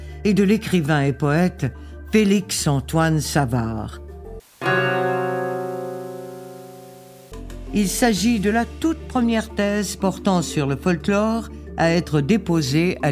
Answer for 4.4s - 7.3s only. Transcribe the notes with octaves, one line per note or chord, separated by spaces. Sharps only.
C3 F3 F#3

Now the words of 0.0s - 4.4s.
et de l'écrivain et poète Félix-Antoine Savard.